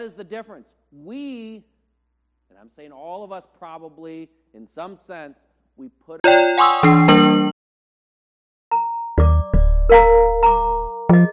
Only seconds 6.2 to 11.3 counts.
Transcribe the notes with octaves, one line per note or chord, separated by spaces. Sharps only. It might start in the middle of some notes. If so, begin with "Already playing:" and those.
F4 C#5 D5 G5
F#5 G#5 C6 C#6 D#6 E6
E3 D4 C7
G3 A#3 D4 A#4 F#7
A#5
D#2 D5 D6
D1 D5
A#4 F5 A#5
A#5 D6
F3 G#4 D#5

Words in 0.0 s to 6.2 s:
is the difference. We, and I'm saying all of us probably, in some sense, we put